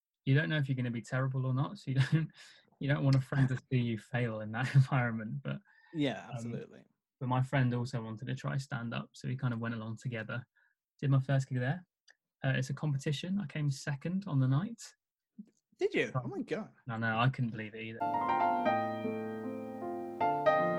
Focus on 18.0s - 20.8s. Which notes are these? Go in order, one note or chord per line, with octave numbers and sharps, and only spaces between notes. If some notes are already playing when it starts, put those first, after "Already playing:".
Already playing: A2 A3 D4 F5 A5
A#5
C6
F4 G5 A#5
F5 A5
A2 D#5 G5
A3
C4
F4
D3 F5 A5
D#5 G5
F3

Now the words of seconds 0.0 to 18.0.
you don't know if you're going to be terrible or not. So you don't you don't want a friend to see you fail in that environment. But yeah Um, absolutely but my friend also wanted to try stand up, so we kind of went along together. Did my first gig there. Uh, it's a competition. I came second on the night. Did you oh my god No, no, I couldn't believe it either.